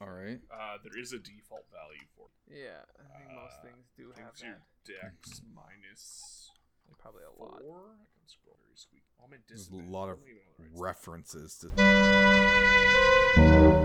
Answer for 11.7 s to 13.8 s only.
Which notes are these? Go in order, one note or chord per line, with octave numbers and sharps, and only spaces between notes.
G3 B4
C5
D#2 F#3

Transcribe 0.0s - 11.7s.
All right. Uh, there is a default value for it. Yeah, I think most Uh, things do I think have it's your that. Dex minus Probably a four. lot. I can scroll very sweet. Oh, I'm at There's a lot of don't even know the right references to